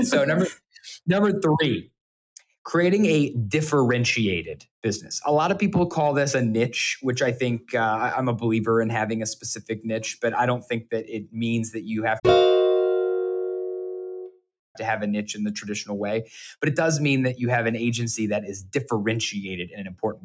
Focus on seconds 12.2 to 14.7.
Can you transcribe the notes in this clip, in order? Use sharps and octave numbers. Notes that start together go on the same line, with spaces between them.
F#4 A#4 C5 D5 D#5 F5